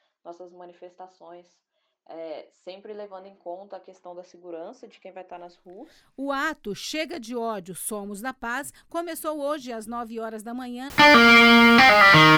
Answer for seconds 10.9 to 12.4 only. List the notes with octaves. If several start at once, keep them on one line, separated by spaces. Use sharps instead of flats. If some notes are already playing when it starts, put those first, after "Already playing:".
D4
A#3
C4
G#3
G3
D#3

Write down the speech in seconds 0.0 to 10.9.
nossas manifestações, é, sempre levando em conta a questão da segurança de quem vai estar nas ruas. O ato Chega de Ódio, Somos da Paz começou hoje às 9 horas da manhã